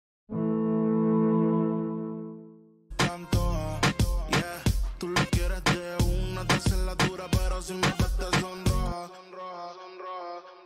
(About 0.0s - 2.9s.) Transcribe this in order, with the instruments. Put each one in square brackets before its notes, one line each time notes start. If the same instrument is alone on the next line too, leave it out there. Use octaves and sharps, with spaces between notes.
[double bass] E3 A3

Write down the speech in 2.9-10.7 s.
tanto, yeah. Tú lo quieres de una, te dura, pero si me ves te sonroja.